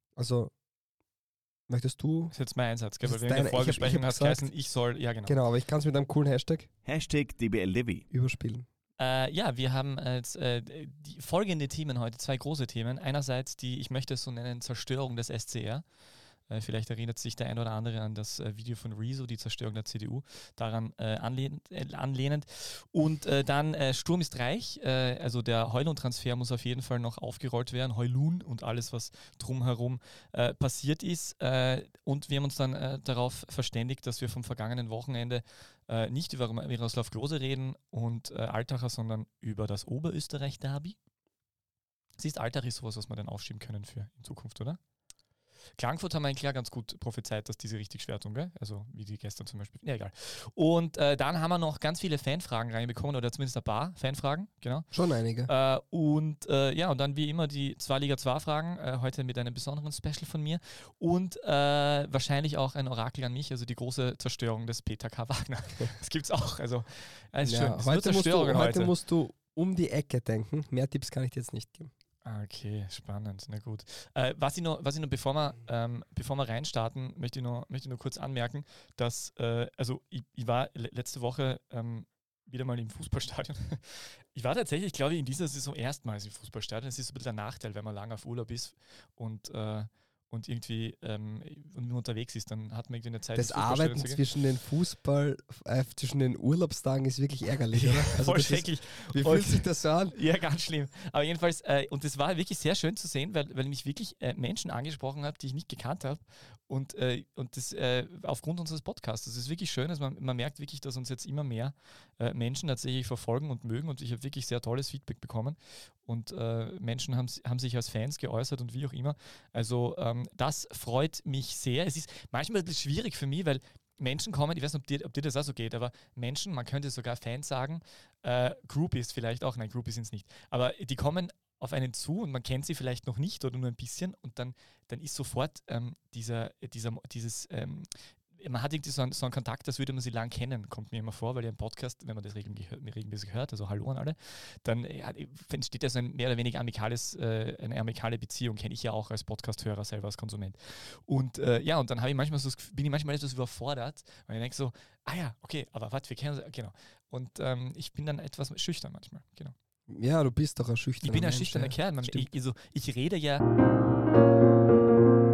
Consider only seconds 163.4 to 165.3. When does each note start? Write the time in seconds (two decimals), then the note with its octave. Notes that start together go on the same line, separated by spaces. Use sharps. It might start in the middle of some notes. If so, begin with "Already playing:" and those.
Already playing: C2 A#2 D#4 G4
163.58 C2 C4 D#4
163.86 C2
164.07 D#4
164.13 A#2 A#3 C#4
164.41 A#2 C4
164.69 A#2 A#3
164.88 A#3
164.97 A#2
165.06 C4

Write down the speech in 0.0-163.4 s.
Also, möchtest du? Das ist jetzt mein Einsatz, gell? Weil in der Vorbesprechung es gesagt- geheißen, ich soll, ja genau. Genau, aber ich kann es mit einem coolen Hashtag Hashtag DBLDevi. überspielen. Äh, ja, wir haben jetzt äh, folgende Themen heute, zwei große Themen. Einerseits die, ich möchte es so nennen, Zerstörung des SCR. Äh, vielleicht erinnert sich der ein oder andere an das äh, Video von Rezo, die Zerstörung der CDU, daran äh, anlehnend, anlehnend. Und dann Sturm ist reich, also der Heulund-Transfer muss auf jeden Fall noch aufgerollt werden, Heulun und alles, was drumherum passiert ist. Und wir haben uns dann darauf verständigt, dass wir vom vergangenen Wochenende nicht über Miroslav Klose reden und Altacher, sondern über das Oberösterreich-Derby. Siehst, Altach ist sowas, was wir dann aufschieben können für in Zukunft, oder? Klagenfurt haben eigentlich klar ganz gut prophezeit, dass diese richtig schwer tun, gell? Also wie die gestern zum Beispiel. Ja, egal. Und äh, dann haben wir noch ganz viele Fanfragen reinbekommen, oder zumindest ein paar Fanfragen, genau. Schon einige. Äh, und äh, ja, und dann wie immer die zwei Liga 2 Fragen, äh, heute mit einem besonderen Special von mir und äh, wahrscheinlich auch ein Orakel an mich, also die große Zerstörung des Peter K. Wagner. Das gibt's auch. Also, schön. Ja, wird heute, musst du, Zerstörungen heute musst du um die Ecke denken. Mehr Tipps kann ich dir jetzt nicht geben. Ah, Okay, spannend, na gut. Äh, was ich noch, was ich noch bevor, wir, ähm, bevor wir reinstarten, möchte ich noch, möchte ich noch kurz anmerken, dass, äh, also ich, ich war le- letzte Woche ähm, wieder mal im Fußballstadion. Ich war tatsächlich, glaube ich, in dieser Saison erstmals im Fußballstadion. Das ist ein bisschen der Nachteil, wenn man lange auf Urlaub ist und, äh, und irgendwie ähm, und man unterwegs ist, dann hat man irgendwie eine Zeit. Das Arbeiten zwischen den Fußball, äh, zwischen den Urlaubstagen ist wirklich ärgerlich, oder? Also Voll das ist, schrecklich. wie fühlt sich das so an? Ja, ganz schlimm. Aber jedenfalls, äh, und das war wirklich sehr schön zu sehen, weil, weil mich wirklich äh, Menschen angesprochen hat, die ich nicht gekannt habe. Und, äh, und das äh, aufgrund unseres Podcasts. Das ist wirklich schön, dass man, man merkt wirklich, dass uns jetzt immer mehr äh, Menschen tatsächlich verfolgen und mögen. Und ich habe wirklich sehr tolles Feedback bekommen. Und Menschen haben, haben sich als Fans geäußert und wie auch immer. Also ähm, das freut mich sehr. Es ist manchmal ein bisschen schwierig für mich, weil Menschen kommen, ich weiß nicht, ob dir, ob dir das auch so geht, aber Menschen, man könnte sogar Fans sagen, äh, Groupies vielleicht auch, nein, Groupies sind es nicht, aber die kommen auf einen zu und man kennt sie vielleicht noch nicht oder nur ein bisschen und dann, dann ist sofort ähm, dieser, dieser, dieses, ähm, man hat irgendwie so einen, so einen Kontakt, als würde man sie lang kennen, kommt mir immer vor, weil ja im Podcast, wenn man das regelmäßig, hört, also Hallo an alle, dann äh, entsteht ja so ein mehr oder weniger amikales, äh, eine amikale Beziehung, kenne ich ja auch als Podcast-Hörer selber, als Konsument. Und äh, ja, und dann ich manchmal so, bin ich manchmal etwas überfordert, weil ich denke so, ah ja, okay, aber warte, wir kennen genau. Und ähm, ich bin dann etwas schüchtern manchmal, genau. Ja, du bist doch ein schüchterner Ich bin ein Mensch, schüchterner ja. Kerl. Man, ich, also, ich rede ja.